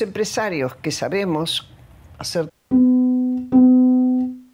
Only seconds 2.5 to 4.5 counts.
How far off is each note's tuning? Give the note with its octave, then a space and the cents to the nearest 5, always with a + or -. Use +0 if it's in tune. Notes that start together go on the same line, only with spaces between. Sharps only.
B3 +35
B3 +45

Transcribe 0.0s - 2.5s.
empresarios que sabemos hacer